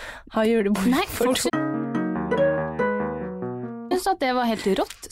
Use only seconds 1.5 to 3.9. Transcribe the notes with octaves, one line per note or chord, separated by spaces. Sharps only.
C#3 D#4
A#3
F#3 D#4
D#2
B4
D#3 C#5
D#2
G#3 B4
D#2
F#3
B2
A#3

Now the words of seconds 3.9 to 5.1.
syntes at det var helt rått.